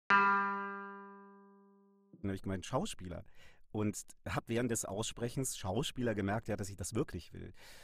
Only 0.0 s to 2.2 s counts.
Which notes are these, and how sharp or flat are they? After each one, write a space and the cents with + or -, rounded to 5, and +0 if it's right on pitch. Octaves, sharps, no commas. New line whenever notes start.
G3 +20